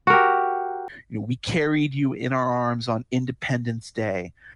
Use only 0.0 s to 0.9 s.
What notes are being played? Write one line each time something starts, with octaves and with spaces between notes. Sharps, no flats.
F#4 G4 A#4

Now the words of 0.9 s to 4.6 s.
you know, we carried you in our arms on Independence Day,